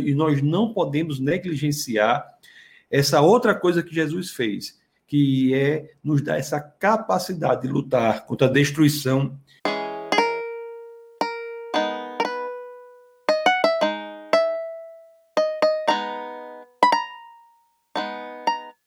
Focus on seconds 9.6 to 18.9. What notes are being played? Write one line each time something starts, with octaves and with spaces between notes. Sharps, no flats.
E3 G#3 C#4 G#4
G#4
A#4
A#4
G#3 B3 D#4
A#4
B4
D#5
F#5
E5
G#3 D#4
E5
D#5
D#5
G#3 B3 D#4 A#5
B5
A#5
G#3 B3 D#4
A#5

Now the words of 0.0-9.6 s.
e nós não podemos negligenciar essa outra coisa que Jesus fez, que é nos dar essa capacidade de lutar contra a destruição